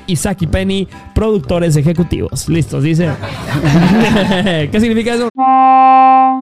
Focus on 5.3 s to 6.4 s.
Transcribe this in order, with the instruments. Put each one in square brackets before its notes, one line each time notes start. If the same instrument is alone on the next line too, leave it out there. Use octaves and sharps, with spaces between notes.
[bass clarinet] C4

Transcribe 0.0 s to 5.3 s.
Isaac y Penny, productores ejecutivos. Listos, dice. ¿Qué significa eso?